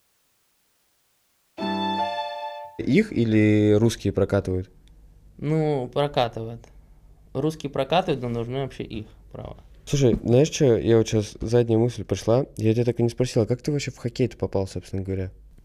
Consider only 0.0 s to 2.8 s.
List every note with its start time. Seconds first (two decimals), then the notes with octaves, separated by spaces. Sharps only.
1.58 G2 G3 E4 A5
1.98 D5 F5